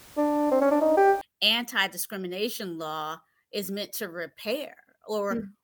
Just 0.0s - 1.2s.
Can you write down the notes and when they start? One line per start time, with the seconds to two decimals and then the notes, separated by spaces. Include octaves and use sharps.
0.17 D4
0.51 C4
0.61 C#4
0.71 D4
0.81 D#4
0.97 G4